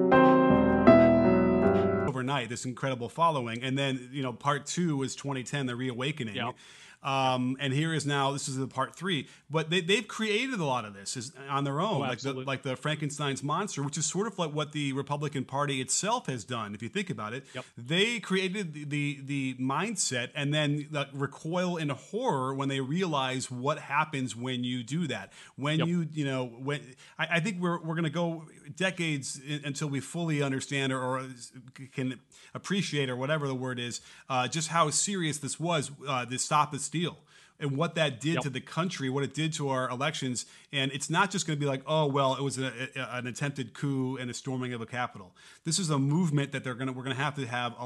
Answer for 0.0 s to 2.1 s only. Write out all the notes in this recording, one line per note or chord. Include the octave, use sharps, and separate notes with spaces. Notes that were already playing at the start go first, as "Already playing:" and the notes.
Already playing: C3 F#3
D#3 C4 C5
E1
B2 E4 E5
F#3
G2